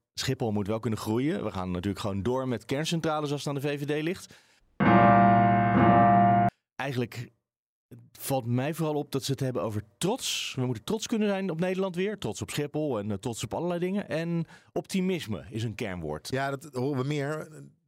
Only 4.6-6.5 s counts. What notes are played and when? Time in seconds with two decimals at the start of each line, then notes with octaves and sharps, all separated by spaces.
4.80 C2
4.85 A#2
5.75 C2 A#2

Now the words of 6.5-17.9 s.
Eigenlijk valt mij vooral op dat ze het hebben over trots. We moeten trots kunnen zijn op Nederland weer. Trots op Schiphol en uh, trots op allerlei dingen. En optimisme is een kernwoord. Ja, dat horen we meer.